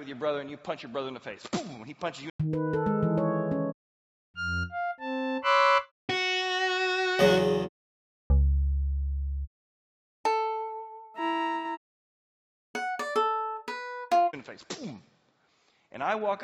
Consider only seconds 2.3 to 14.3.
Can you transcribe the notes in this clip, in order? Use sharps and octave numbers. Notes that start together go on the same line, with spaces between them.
D#3
B4
A4
G#3
E3
C#5
C#4
F2 F6
F5
C4 A5
C#5 B5 C6 D6 E6 F#6
F#4
E2 C#3 F#3
C#2
A4
E4 A#5
F#5
D5
A4
B4
F4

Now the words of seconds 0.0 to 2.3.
with your brother, and you punch your brother in the face. Boom! And he punches you